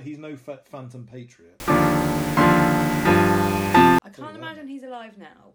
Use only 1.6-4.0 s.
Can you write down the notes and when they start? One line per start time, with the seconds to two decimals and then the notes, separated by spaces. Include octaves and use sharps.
1.68 D#2 D3 F3 D6
2.37 D#2 D3 F3 C6
3.05 G2 F3
3.74 C3 F3 A5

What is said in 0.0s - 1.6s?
He's no phantom patriot.